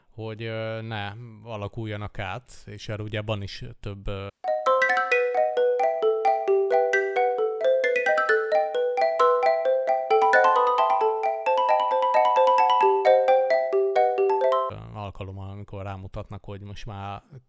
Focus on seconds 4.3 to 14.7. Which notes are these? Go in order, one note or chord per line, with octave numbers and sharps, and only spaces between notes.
D#5 F#5
C5 C6 E6
G6 B6
F#5 A6
E6 G6
B4 B6 D#7
D#5 F#5
B4
E5 G5
A4
E5 G5
G4
B4 E5 G5
G4 G6 B6
B4 F#5
A4
C5 E5
B4 A6 C7
B6 D#7
D#5 G5 G6 B6
E6 G6
A4 F#6 A6
D#5 G5
B4
E5 G5
B4 C6 E6
E5 G5
C5
E5 G5
A4 G5
G5 B5
C5 D#5 F#5 F#6 A6
A5 C6
B4 B5 D#6
B5 D#6
E5 G5 A5 C6
G5 B5
A4 A5
E5 G5
C5 A5
B5
D#5 G5 A5
B5
C5 A5
B5
D#5 F#5 A5
B5
C5 A5
B5
F#5 A5
B5
G4 A5
C5 D#5 F#5
C5 G5
E5 G5
G4
B4 D#5 F#5
G4
A5
C5 E5
C6 E6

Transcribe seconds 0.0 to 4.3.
hogy ne alakuljanak át, és erre ugye van is több